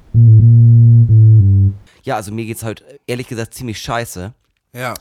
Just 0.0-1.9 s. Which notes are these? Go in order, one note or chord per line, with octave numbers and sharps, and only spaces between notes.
A#2
A2
A#2
A2
G2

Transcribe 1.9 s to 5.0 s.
ja, also mir geht's halt äh, ehrlich gesagt ziemlich scheiße. Ja.